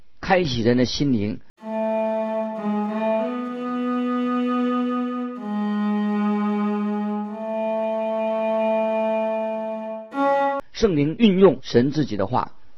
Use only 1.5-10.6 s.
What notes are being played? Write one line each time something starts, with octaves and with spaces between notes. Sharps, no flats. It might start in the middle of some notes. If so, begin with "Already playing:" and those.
A3
G#3
A3
B3
B3
G#3
A3
C#4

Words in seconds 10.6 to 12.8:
圣灵运用神自己的话。